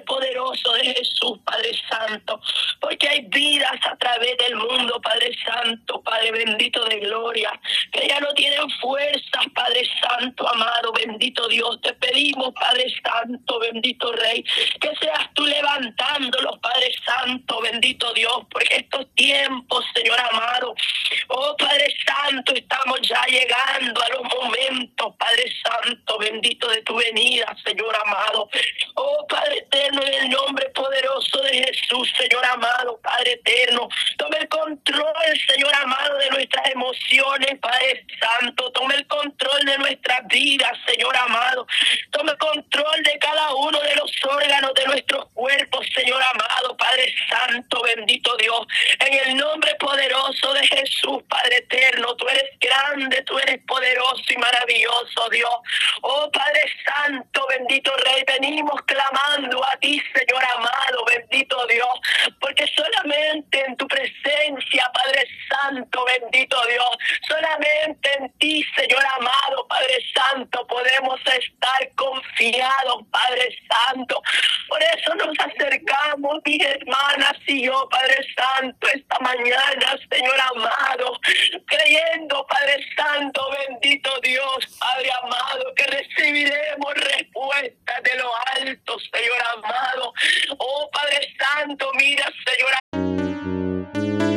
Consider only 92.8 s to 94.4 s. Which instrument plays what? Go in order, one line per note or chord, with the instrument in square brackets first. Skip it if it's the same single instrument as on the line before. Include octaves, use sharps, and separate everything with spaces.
[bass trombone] F#2 [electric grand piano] C#4 D#4
[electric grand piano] D4
[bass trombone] F#2
[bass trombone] G#2 [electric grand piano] D4
[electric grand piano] D4 E4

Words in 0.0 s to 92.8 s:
poderoso de Jesús, Padre Santo, porque hay vidas a través del mundo, Padre Santo, Padre bendito de gloria, que ya no tienen fuerzas, Padre Santo, amado, bendito Dios, te pedimos, Padre Santo, bendito Rey, que seas tú levantándolos, Padre Santo, bendito Dios, porque estos tiempos, Señor amado, oh Padre Santo, Estamos ya llegando a los momentos, Padre Santo, bendito de tu venida, Señor amado. Oh Padre eterno, en el nombre poderoso de Jesús, Señor amado, Padre eterno, tome el control, Señor amado, Padre Santo, tome el control de nuestras vidas, Señor amado, tome el control de cada uno de los órganos de nuestros cuerpos, Señor amado, Padre Santo, bendito Dios, en el nombre poderoso de Jesús, Padre eterno, tú eres grande, tú eres poderoso y maravilloso, Dios. Oh Padre Santo, bendito Rey, venimos clamando a ti, Señor amado, bendito Dios, porque solamente en tu presencia, Padre Santo, bendito Dios, Yeah. Señor